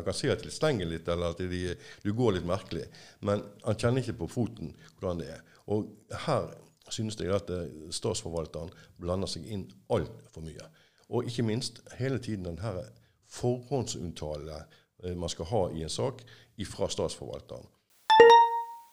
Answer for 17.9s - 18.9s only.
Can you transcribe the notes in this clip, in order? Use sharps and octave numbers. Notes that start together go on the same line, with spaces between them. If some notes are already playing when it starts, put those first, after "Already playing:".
A5
A#4
A#5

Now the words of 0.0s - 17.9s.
Han kan se at det stenger litt, eller at de, du går litt merkelig. Men han kjenner ikke på foten hvordan det er. Og her synes jeg at eh, statsforvalteren blander seg inn altfor mye. Og ikke minst hele tiden den her forhåndsuttale eh, man skal ha i en sak fra statsforvalteren.